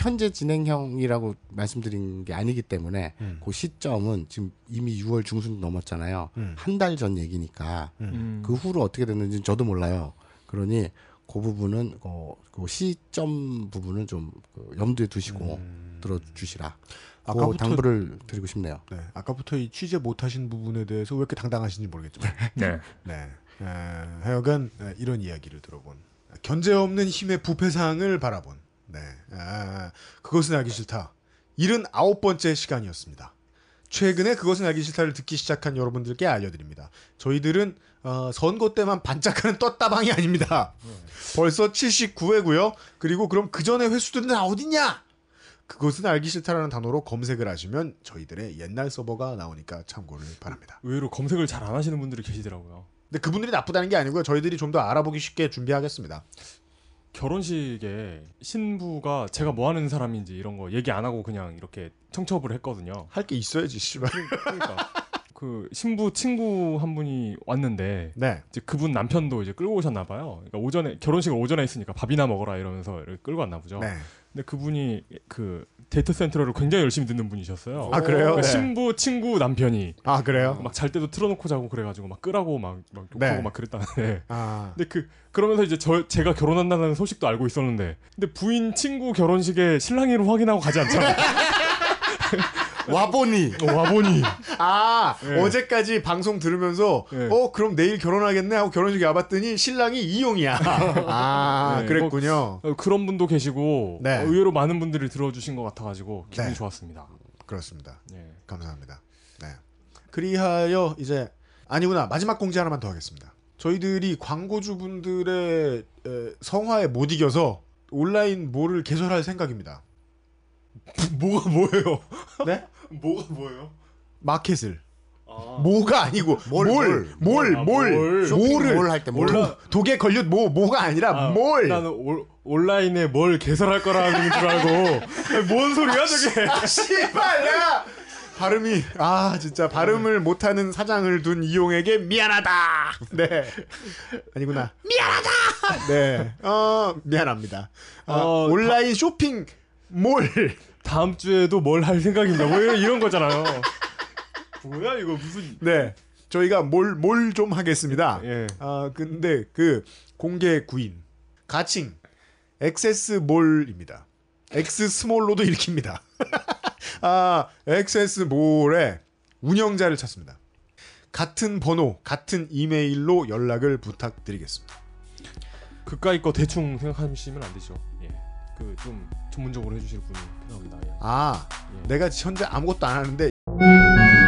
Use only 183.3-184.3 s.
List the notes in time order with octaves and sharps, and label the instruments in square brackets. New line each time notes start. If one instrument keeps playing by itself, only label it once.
[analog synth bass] A#1
[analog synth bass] F#3 [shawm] F#5
[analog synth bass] D1
[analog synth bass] A2 [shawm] C#5
[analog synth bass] G2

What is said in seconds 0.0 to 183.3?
현재 진행형이라고 말씀드린 게 아니기 때문에 음. 그 시점은 지금 이미 6월 중순 넘었잖아요. 음. 한달 전 얘기니까 음. 그 후로 어떻게 됐는지는 저도 몰라요. 그러니 그 부분은 어, 그 시점 부분은 좀그 염두에 두시고 들어주시라. 그 음. 아까부터- 당부를 드리고 싶네요. 네. 아까부터 이 취재 못하신 부분에 대해서 왜 이렇게 당당하신지 모르겠지만. 네. 네. 에, 하여간 에, 이런 이야기를 들어본 견제 없는 힘의 부패상을 바라본 네. 아, 그것은 알기 싫다. 79번째 시간이었습니다. 최근에 그것은 알기 싫다를 듣기 시작한 여러분들께 알려드립니다. 저희들은 어, 선거 때만 반짝하는 떴다방이 아닙니다. 벌써 79회고요. 그리고 그럼 그 전에 횟수들은 다 어딨냐? 그것은 알기 싫다라는 단어로 검색을 하시면 저희들의 옛날 서버가 나오니까 참고를 바랍니다. 의외로 검색을 잘안 하시는 분들이 계시더라고요. 근데 그분들이 나쁘다는 게 아니고요. 저희들이 좀더 알아보기 쉽게 준비하겠습니다. 결혼식에 신부가 제가 뭐 하는 사람인지 이런 거 얘기 안 하고 그냥 이렇게 청첩을 했거든요. 할게 있어야지, 씨발. 그러니까 그 신부 친구 한 분이 왔는데 네. 이제 그분 남편도 이제 끌고 오셨나 봐요. 그러니까 오전에 결혼식을 오전에 했으니까 밥이나 먹어라 이러면서 끌고 왔나 보죠. 네. 근데 그분이 그 데이터 센트럴을 굉장히 열심히 듣는 분이셨어요. 아, 그래요? 그러니까 네. 신부 친구 남편이 아, 그래요? 막잘 때도 틀어놓고 자고 그래가지고 막 끄라고 막, 막 욕하고 네. 막 그랬다는데. 아. 근데 그 그러면서 이제 저 제가 결혼한다는 소식도 알고 있었는데, 근데 부인 친구 결혼식에 신랑이로 확인하고 가지 않잖아. 와보니 어, 와보니. 아, 네. 어제까지 방송 들으면서, 네. 어, 그럼 내일 결혼하겠네 하고 결혼식에 와봤더니 신랑이 이용이야. 아, 네, 그랬군요. 어, 그런 분도 계시고 네. 어, 의외로 많은 분들이 들어주신 것 같아가지고 기분이 네. 좋았습니다. 그렇습니다. 예. 감사합니다. 네. 그리하여 이제, 아니구나. 마지막 공지 하나만 더 하겠습니다. 저희들이 광고주분들의 에, 성화에 못 이겨서 온라인 몰을 개설할 생각입니다. 뭐가 뭐예요? 네? 뭐가 뭐예요? 마켓을. 아. 뭐가 아니고 몰, 아, 몰을 할때 몰. 도- 독에 걸렸 뭐 뭐가 아니라 아, 몰. 나는 올, 온라인에 뭘 개설할 거라는 줄 알고 뭔 소리야 저게? 아, 씨발, 내가 발음이, 아, 진짜 발음을 못하는 사장을 둔 이용에게 미안하다! 네. 아니구나. 미안하다! 네. 어, 미안합니다. 어, 어, 온라인 쇼핑 몰. 다음 주에도 뭘할 생각입니다. 뭐 이런, 거잖아요. 뭐야 이거 무슨? 네. 저희가 몰, 몰좀 하겠습니다. 예. 아, 근데 그 공개 구인. 가칭. XS몰입니다. X small로도 읽힙니다. 아, XS몰의 운영자를 찾습니다. 같은 번호, 같은 이메일로 연락을 부탁드리겠습니다. 그까이 거 대충 생각하시면 안 되죠. 예. 그좀 전문적으로 해주실 분이 필요합니다. 예. 아, 내가 현재 아무것도 안 하는데